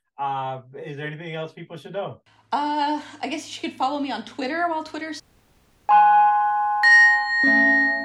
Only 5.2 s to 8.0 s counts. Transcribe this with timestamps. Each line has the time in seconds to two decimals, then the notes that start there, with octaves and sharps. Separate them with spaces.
5.89 G#5 C6 F#6
6.83 A#6
7.43 A3 C#4